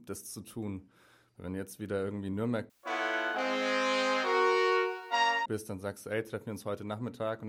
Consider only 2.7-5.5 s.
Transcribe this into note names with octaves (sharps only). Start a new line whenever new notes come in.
B3 E4 F4 A4 C#5 F#5
G#3 C4
F#4 A#4
A#3 C#4 F5 A#5